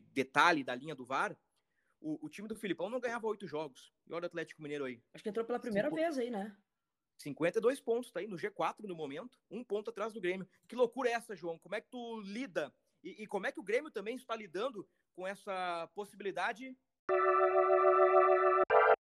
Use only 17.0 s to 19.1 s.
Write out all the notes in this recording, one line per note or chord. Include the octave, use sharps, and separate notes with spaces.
F#4 D5 E5
A4 B4 D5 E5 F5 G5